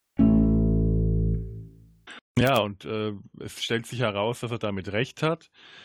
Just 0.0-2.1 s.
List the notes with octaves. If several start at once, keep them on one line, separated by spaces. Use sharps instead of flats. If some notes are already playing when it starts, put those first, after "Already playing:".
A1 A3 C#4